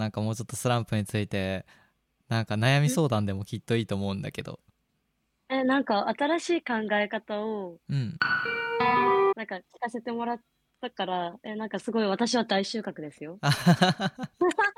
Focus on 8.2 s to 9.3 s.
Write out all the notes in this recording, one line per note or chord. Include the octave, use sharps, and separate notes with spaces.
F#6
A#4
B3
G4